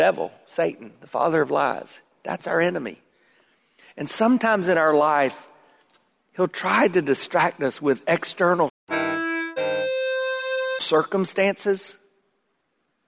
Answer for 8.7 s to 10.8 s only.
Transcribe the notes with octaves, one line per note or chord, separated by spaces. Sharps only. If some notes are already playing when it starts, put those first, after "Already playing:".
G2 D#3 E4
G2 D#3 C5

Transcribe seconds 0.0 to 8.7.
devil, Satan, the father of lies. That's our enemy. And sometimes in our life, he'll try to distract us with external